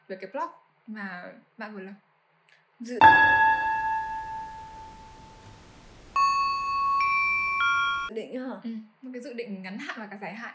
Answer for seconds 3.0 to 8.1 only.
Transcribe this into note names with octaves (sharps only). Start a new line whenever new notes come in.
A5 G#6
C#6
D7
F6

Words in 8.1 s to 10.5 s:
định hả? Ừ, một cái dự định ngắn hạn và cả dài hạn